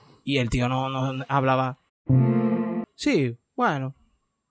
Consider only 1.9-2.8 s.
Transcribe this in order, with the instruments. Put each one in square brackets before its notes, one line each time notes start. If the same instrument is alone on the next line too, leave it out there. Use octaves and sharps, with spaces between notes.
[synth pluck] C3 [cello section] F3 A3 A#3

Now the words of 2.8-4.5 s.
Sí, bueno.